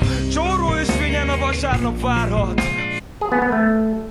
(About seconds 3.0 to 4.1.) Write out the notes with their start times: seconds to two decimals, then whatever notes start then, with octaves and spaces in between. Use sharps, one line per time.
3.21 G#4
3.32 B3
3.42 B3
3.52 A3